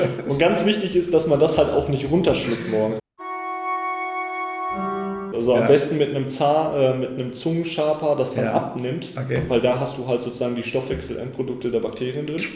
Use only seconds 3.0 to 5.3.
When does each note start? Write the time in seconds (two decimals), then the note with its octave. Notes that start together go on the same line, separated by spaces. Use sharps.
3.19 E4 F#4 A#5 C#6
4.72 G3